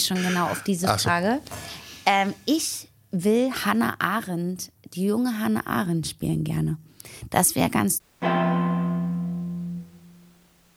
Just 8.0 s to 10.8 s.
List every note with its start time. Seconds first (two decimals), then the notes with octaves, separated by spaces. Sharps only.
8.22 F2 B3 F4 G#4 E5 G5